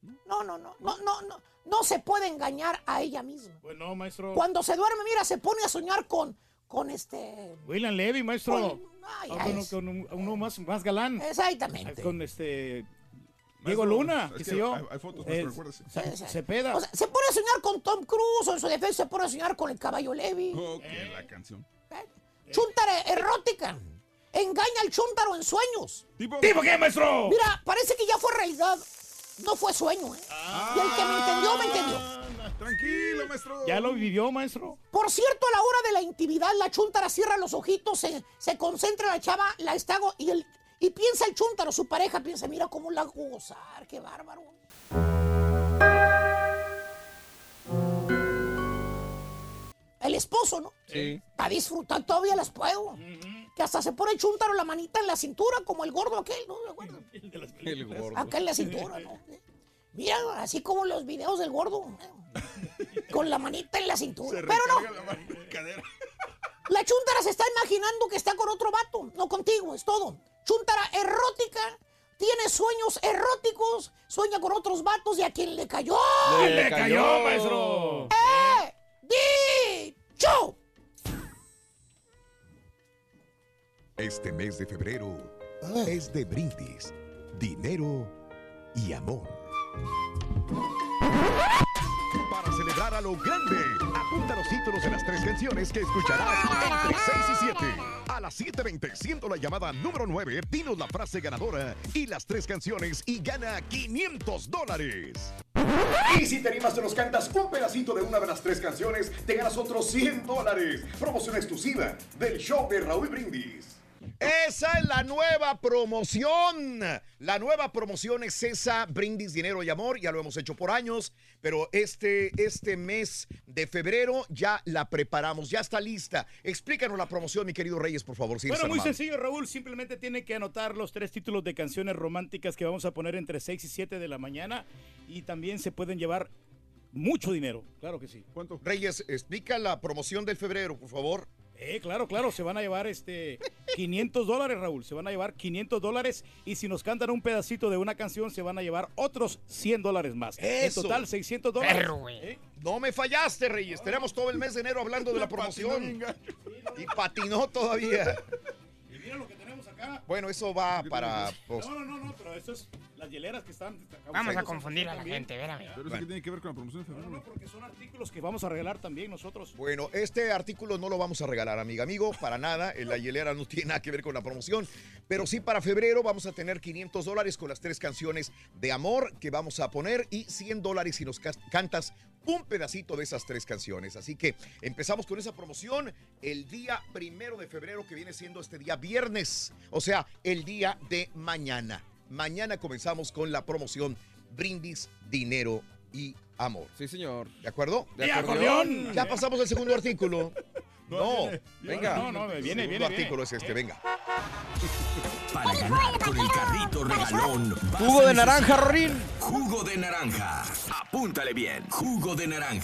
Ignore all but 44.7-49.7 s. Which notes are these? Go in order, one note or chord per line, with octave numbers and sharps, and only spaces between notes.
E2
G4 D#5
B2 F3
G1 B3 F#4 F#6
C#6